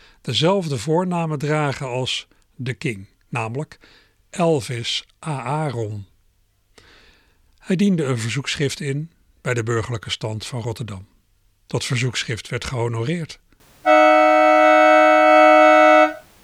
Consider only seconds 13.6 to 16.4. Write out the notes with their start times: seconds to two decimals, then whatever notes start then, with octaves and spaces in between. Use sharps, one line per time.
13.86 D#4 E5 F#5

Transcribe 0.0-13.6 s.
dezelfde voornamen dragen als de King, namelijk Elvis Aaron. Hij diende een verzoekschrift in bij de burgerlijke stand van Rotterdam. Dat verzoekschrift werd gehonoreerd.